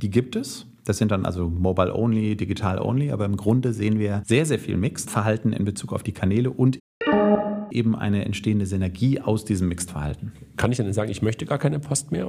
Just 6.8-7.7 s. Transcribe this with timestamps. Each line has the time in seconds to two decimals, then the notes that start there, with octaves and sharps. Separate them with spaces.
7.01 A#4
7.07 D4
7.12 G#3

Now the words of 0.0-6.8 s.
Die gibt es. Das sind dann also Mobile-Only, Digital-Only. Aber im Grunde sehen wir sehr, sehr viel Mixed-Verhalten in Bezug auf die Kanäle und